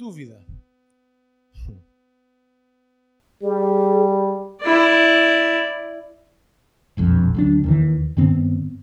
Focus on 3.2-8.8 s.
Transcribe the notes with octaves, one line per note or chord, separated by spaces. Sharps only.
G3 G#4
E4 D5
E1 A#1 F2
D2 F#3 D4
D#2 D#3 E3
G2 D#3 B3 C4